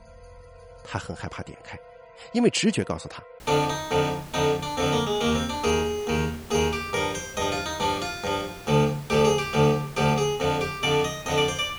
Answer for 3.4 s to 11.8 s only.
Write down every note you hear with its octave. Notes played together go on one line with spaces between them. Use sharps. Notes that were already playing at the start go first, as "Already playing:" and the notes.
F2 D3 F3 D4
D#4
F2 D3 F3
F2 D3 F3 D#4
D4
F2 D3 F3 C4
A#3
G#3
D#2 D#3 A#3
C4
D4
D#2 D#3 G#4
D#2 D#3
D#2 D#3 G#4
G4
G2 F3 A#4
C5
G2 F3 D#5
F4
D#4
G2 F3 D4
F4
G2 F3
D2 D3 F3
D2 D3 F3 G4
G#4
G4
D2 D3 F3
D2 D3 F3 G4
G#4
F2 D3 F3
G4
F2 D3 F3 D5
D#5
F2 D3 F3 D#5
D5
C5
D5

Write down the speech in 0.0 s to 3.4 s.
他很害怕点开，因为直觉告诉他，